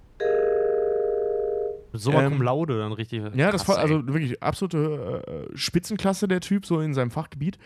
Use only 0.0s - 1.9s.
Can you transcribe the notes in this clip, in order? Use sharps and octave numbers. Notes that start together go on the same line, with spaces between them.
G4 G#4 A#4 D#5 F5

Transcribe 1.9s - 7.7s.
So mal Ähm, cum laude dann richtig. Ja, das war also wirklich absolute äh, Spitzenklasse der Typ, so in seinem Fachgebiet.